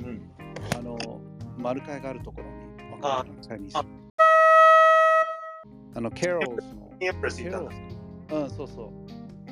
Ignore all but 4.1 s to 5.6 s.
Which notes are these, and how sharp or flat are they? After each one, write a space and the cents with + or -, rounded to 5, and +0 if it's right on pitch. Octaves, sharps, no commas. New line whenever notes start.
E5 -45